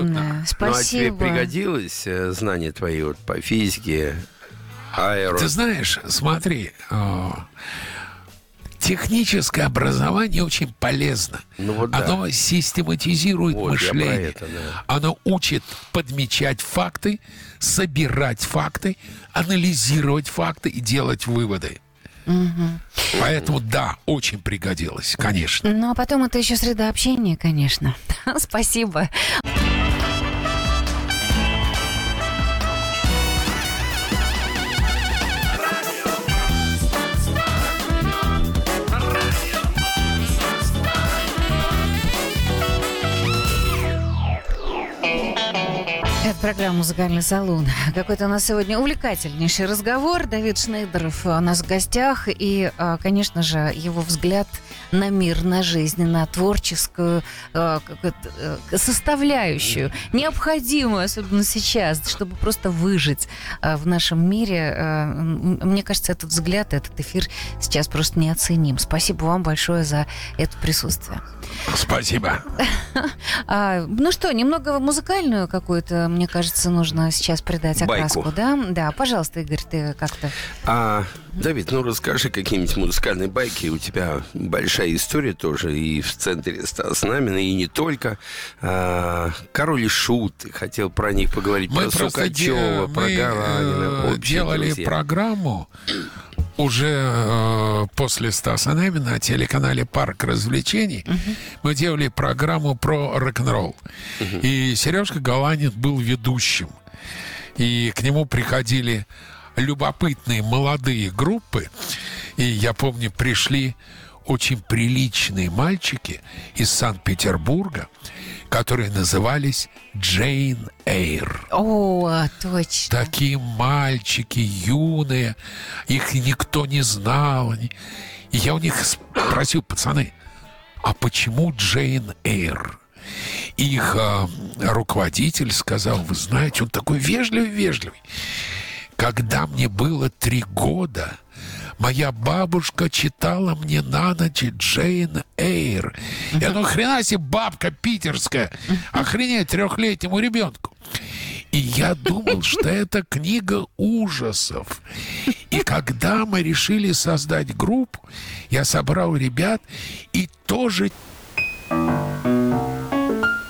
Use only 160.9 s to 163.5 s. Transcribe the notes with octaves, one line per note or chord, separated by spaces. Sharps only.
D#7
E2
G1
B2
C2
C#4
A3
F6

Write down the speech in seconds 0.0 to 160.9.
огромное. Ну, а тебе Спасибо. пригодилось э, знание твои вот по физике, аэро? Ты знаешь, смотри, э, техническое образование очень полезно. Ну вот да. Оно систематизирует Вот, мышление. это, да. Оно учит подмечать факты, собирать факты, анализировать факты и делать выводы. Поэтому да, очень пригодилось, конечно. Ну, а потом это еще среда общения, конечно. Спасибо. Программа «Музыкальный салон». Какой-то у нас сегодня увлекательнейший разговор. Давид Шнейдеров у нас в гостях. И, а, конечно же, его взгляд на мир, на жизнь, на творческую э, э, составляющую, необходимую, особенно сейчас, чтобы просто выжить э, в нашем мире. Мне кажется, этот взгляд, этот эфир сейчас просто неоценим. Спасибо вам большое за это присутствие. Спасибо. А, ну что, немного музыкальную какую-то, мне кажется, нужно сейчас придать окраску, да? Да, пожалуйста, Игорь, ты как-то... Давид, ну расскажи какие-нибудь музыкальные байки. У тебя большая история тоже и в центре Стас Намина, и не только. А, Король и Шут, хотел про них поговорить. Мы про Сукачева, про мы, Гаранина. Э, делали друзья. программу уже э, после Стаса Немина на телеканале «Парк развлечений» uh-huh. мы делали программу про рок-н-ролл. Uh-huh. И Сережка Галанин был ведущим. И к нему приходили любопытные молодые группы. И я помню, пришли очень приличные мальчики из Санкт-Петербурга, которые назывались Джейн Эйр. О, точно. Такие мальчики юные, их никто не знал. И я у них спросил, пацаны, а почему Джейн Эйр? Их э, руководитель сказал, вы знаете, он такой вежливый-вежливый. Когда мне было три года, моя бабушка читала мне на ночь Джейн Эйр. Я ну хрена себе бабка питерская. Охренеть трехлетнему ребенку. И я думал, что это книга ужасов. И когда мы решили создать группу, я собрал ребят и тоже